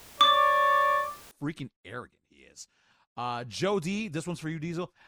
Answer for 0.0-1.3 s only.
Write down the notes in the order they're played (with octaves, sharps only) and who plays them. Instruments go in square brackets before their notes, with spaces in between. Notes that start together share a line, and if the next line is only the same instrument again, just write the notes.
[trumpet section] C#5 D5 [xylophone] D6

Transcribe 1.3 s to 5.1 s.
freaking arrogant he is. Uh, Joe D, this one's for you, Diesel.